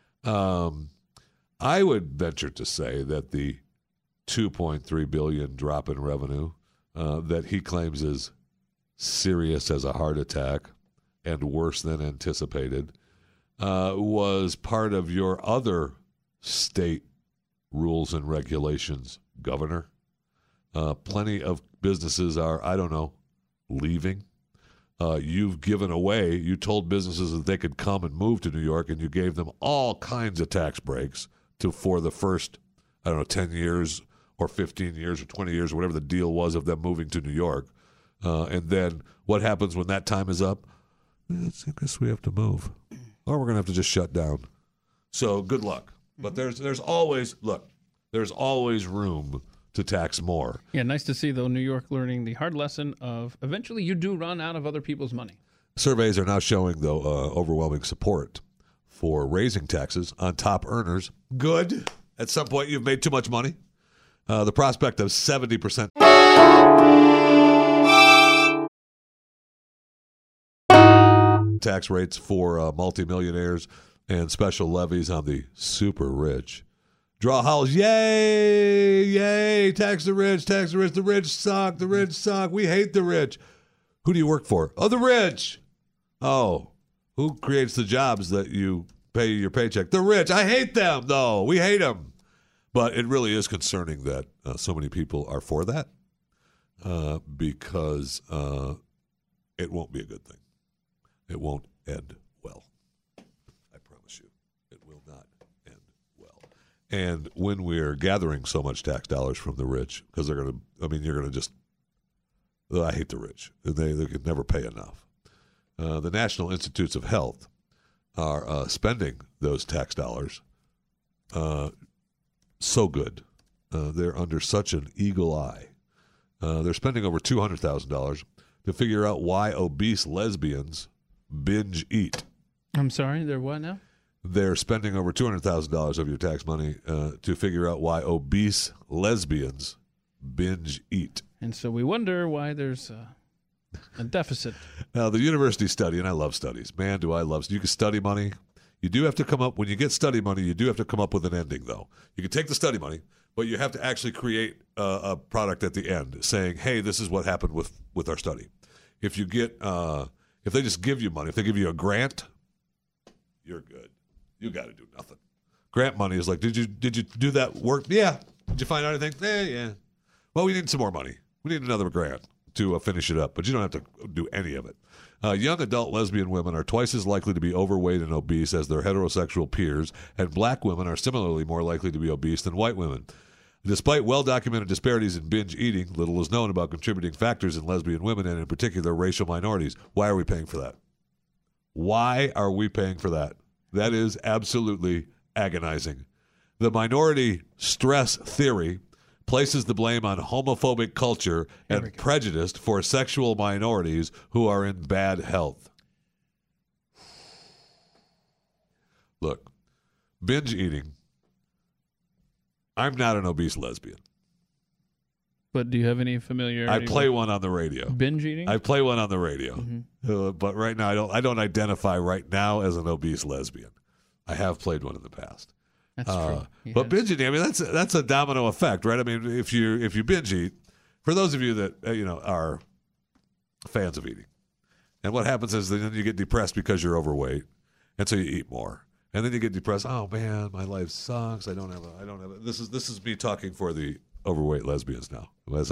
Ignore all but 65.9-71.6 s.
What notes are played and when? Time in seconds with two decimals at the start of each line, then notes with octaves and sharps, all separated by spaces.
66.00 D4 F#4 G#4 C#5 E5 F#5
66.36 D3 E4 F4
66.78 D4 F#4
67.87 G5 D6 E6
70.70 G#2 D#4 E4 F#4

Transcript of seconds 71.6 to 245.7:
tax rates for uh, multimillionaires and special levies on the super rich draw howls. Yay! Yay! Tax the rich, tax the rich. The rich suck. The rich suck. We hate the rich. Who do you work for? Oh, the rich. Oh, who creates the jobs that you pay your paycheck? The rich. I hate them, though. We hate them. But it really is concerning that uh, so many people are for that uh, because uh, it won't be a good thing. It won't end well. I promise you, it will not end well. And when we're gathering so much tax dollars from the rich, because they're going to, I mean, you're going to just, I hate the rich. They, they could never pay enough. Uh, the National Institutes of Health are uh, spending those tax dollars uh, so good. Uh, they're under such an eagle eye. Uh, they're spending over two hundred thousand dollars to figure out why obese lesbians binge eat. I'm sorry, they're what now? They're spending over two hundred thousand dollars of your tax money uh, to figure out why obese lesbians binge eat. And so we wonder why there's a, a deficit. Now, the university study, and I love studies. Man, do I love You can study money. You do have to come up when you get study money. You do have to come up with an ending, though. You can take the study money, but you have to actually create a, a product at the end, saying, "Hey, this is what happened with with our study." If you get, uh, if they just give you money, if they give you a grant, you're good. You got to do nothing. Grant money is like, did you did you do that work? Yeah. Did you find out anything? Eh, yeah. Well, we need some more money. We need another grant to uh, finish it up, but you don't have to do any of it. Uh, young adult lesbian women are twice as likely to be overweight and obese as their heterosexual peers, and black women are similarly more likely to be obese than white women. Despite well documented disparities in binge eating, little is known about contributing factors in lesbian women and, in particular, racial minorities. Why are we paying for that? Why are we paying for that? That is absolutely agonizing. The minority stress theory places the blame on homophobic culture and prejudice for sexual minorities who are in bad health. Look, binge eating. I'm not an obese lesbian. But do you have any familiarity? I play with one on the radio. binge eating. I play one on the radio, uh, but right now I don't. I don't identify right now as an obese lesbian. I have played one in the past. That's Uh, true. But binge eating, I mean, that's that's a domino effect, right? I mean, if you if you binge eat, for those of you that uh, you know are fans of eating, And what happens is then you get depressed because you're overweight, and so you eat more. And then you get depressed. Oh man, my life sucks. I don't have a. I don't have a. This is this is me talking for the overweight lesbians now, as